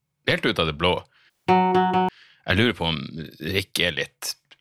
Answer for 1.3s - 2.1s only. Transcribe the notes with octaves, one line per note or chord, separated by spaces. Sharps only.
F#3
F#3
F#3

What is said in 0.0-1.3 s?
helt ut av det blå,